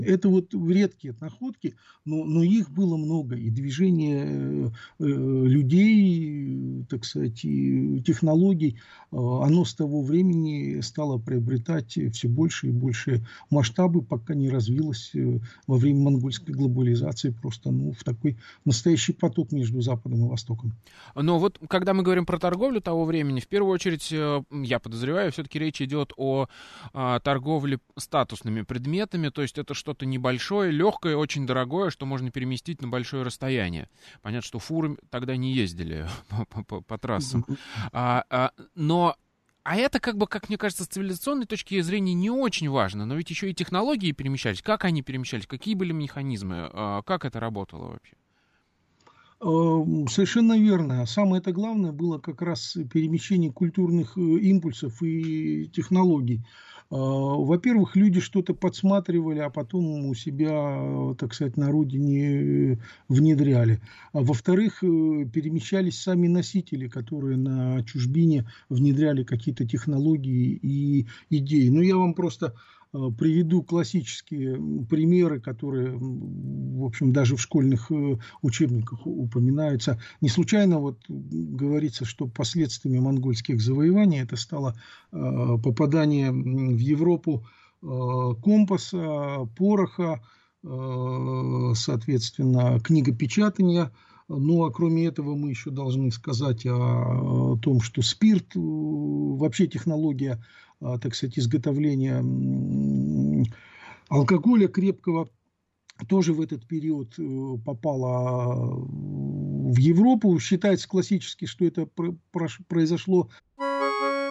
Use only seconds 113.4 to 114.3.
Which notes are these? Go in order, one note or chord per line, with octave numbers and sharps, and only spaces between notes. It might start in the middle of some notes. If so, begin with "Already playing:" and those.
C#4 B5
G#4 C#6
C#4